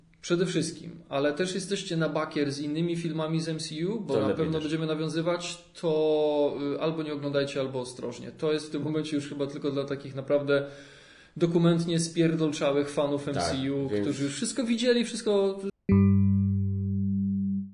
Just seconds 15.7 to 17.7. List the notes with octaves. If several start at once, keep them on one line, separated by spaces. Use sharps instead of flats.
G2 G3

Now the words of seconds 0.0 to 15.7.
przede wszystkim, ale też jesteście na bakier z innymi filmami z MCU, bo To na pewno też. będziemy nawiązywać, to y, albo nie oglądajcie, albo ostrożnie. To jest w tym momencie już chyba tylko dla takich naprawdę dokumentnie spierdolczałych fanów Tak, MCU, więc- którzy już wszystko widzieli, wszystko